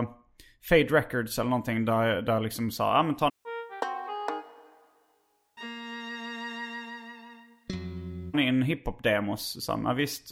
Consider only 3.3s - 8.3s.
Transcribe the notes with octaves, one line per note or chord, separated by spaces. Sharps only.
A#4
G4
C4 F#4
F#4
G#4
D#3 G#4
A#3 A#5
F2 F#3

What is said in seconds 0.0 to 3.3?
eh, Fade Records eller någonting där, där liksom sa ja men tar